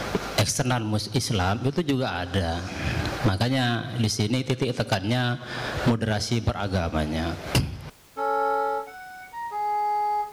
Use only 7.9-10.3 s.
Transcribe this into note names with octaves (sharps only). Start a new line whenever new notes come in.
C#4 A4
F#5
A#5
G#4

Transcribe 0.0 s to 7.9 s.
eksternal Islam itu juga ada. Makanya di sini titik tekannya moderasi beragamanya.